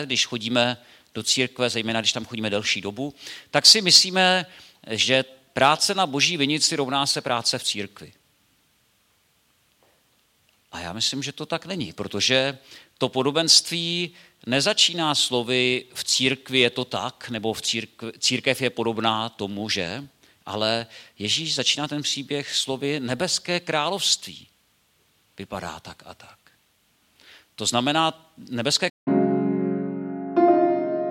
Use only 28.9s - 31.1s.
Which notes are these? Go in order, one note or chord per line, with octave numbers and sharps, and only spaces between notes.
C#3 F#3 G#3
F4
D#4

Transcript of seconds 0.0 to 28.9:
když chodíme do církve, zejména když tam chodíme delší dobu, tak si myslíme, že práce na boží vinici rovná se práce v církvi. A já myslím, že to tak není, protože to podobenství nezačíná slovy v církvi je to tak, nebo v církvi, církev je podobná tomu, že, ale Ježíš začíná ten příběh slovy nebeské království. Vypadá tak a tak. To znamená, nebeské